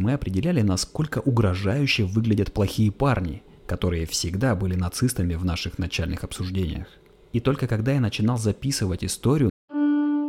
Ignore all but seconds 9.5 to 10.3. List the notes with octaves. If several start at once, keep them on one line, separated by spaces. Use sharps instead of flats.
D4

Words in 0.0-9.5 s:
мы определяли, насколько угрожающе выглядят плохие парни, которые всегда были нацистами в наших начальных обсуждениях. И только когда я начинал записывать историю,